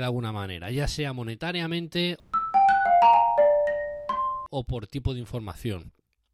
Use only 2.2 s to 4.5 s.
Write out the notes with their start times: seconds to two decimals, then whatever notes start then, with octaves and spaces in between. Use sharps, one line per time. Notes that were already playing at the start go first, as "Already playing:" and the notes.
2.34 E6
2.54 G5
2.69 F#6
2.85 F5
3.02 A#5
3.13 G#5
3.38 D5
3.67 A#6
4.09 C6